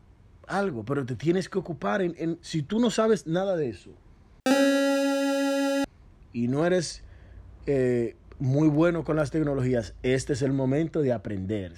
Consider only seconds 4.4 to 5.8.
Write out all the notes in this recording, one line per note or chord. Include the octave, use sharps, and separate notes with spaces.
C4
C#4